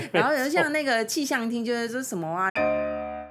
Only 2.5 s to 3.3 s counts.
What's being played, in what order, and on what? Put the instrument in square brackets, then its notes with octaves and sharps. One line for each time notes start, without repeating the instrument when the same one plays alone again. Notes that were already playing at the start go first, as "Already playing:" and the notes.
[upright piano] D2 C5 D#5 A6 D7 D#7